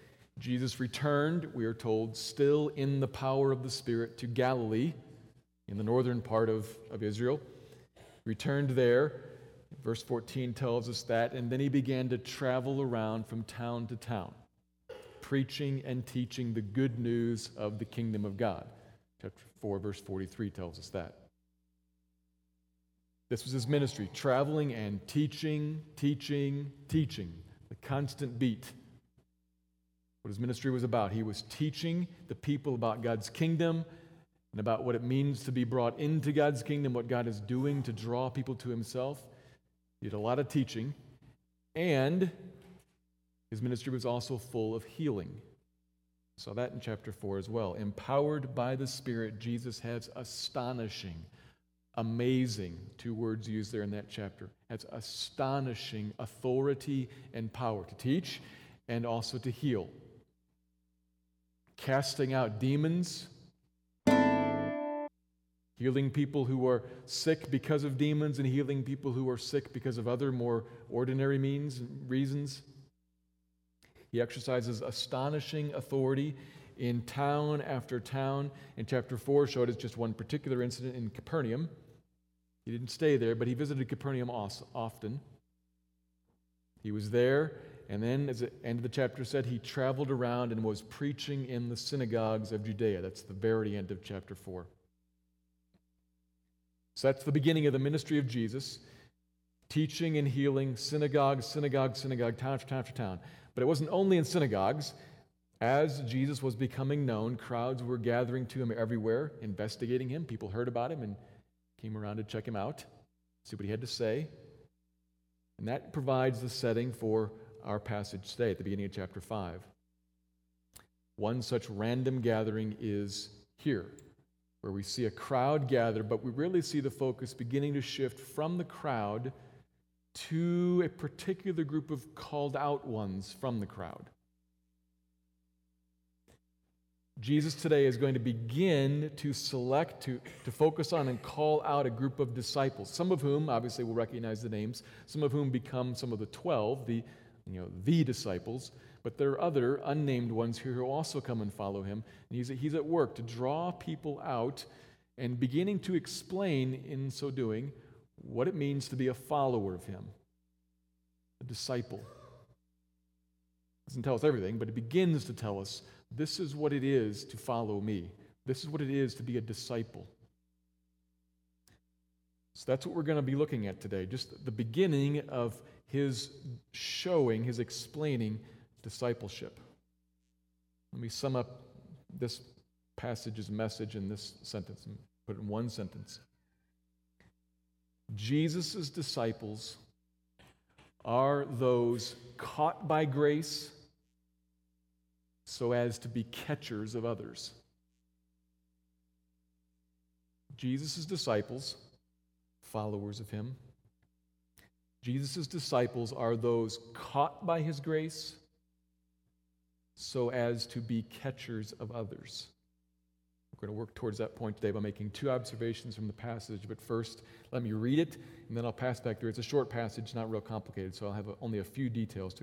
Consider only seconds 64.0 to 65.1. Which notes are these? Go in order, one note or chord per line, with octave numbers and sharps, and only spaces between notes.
G#1 G#2 A3 B3 C4 D4 E4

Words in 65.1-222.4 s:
healing people who are sick because of demons and healing people who are sick because of other more ordinary means and reasons He exercises astonishing authority in town after town. In chapter 4, showed us just one particular incident in Capernaum. He didn't stay there, but he visited Capernaum often. He was there, and then, as the end of the chapter said, he traveled around and was preaching in the synagogues of Judea. That's the very end of chapter 4. So that's the beginning of the ministry of Jesus teaching and healing, synagogue, synagogue, synagogue, town after town after town. But it wasn't only in synagogues. As Jesus was becoming known, crowds were gathering to him everywhere, investigating him. People heard about him and came around to check him out, see what he had to say. And that provides the setting for our passage today at the beginning of chapter 5. One such random gathering is here, where we see a crowd gather, but we really see the focus beginning to shift from the crowd to a particular group of called out ones from the crowd. Jesus today is going to begin to select, to, to focus on, and call out a group of disciples, some of whom, obviously, will recognize the names, some of whom become some of the 12, the, you know, the disciples, but there are other unnamed ones here who also come and follow him. And he's, he's at work to draw people out and beginning to explain, in so doing, what it means to be a follower of Him, a disciple. doesn't tell us everything, but it begins to tell us this is what it is to follow me. This is what it is to be a disciple. So that's what we're going to be looking at today, just the beginning of his showing, his explaining discipleship. Let me sum up this passage's message in this sentence and put it in one sentence. Jesus' disciples are those caught by grace so as to be catchers of others. Jesus' disciples, followers of him, Jesus' disciples are those caught by his grace so as to be catchers of others. We're going to work towards that point today by making two observations from the passage. But first, let me read it, and then I'll pass back through. It's a short passage, not real complicated, so I'll have only a few details to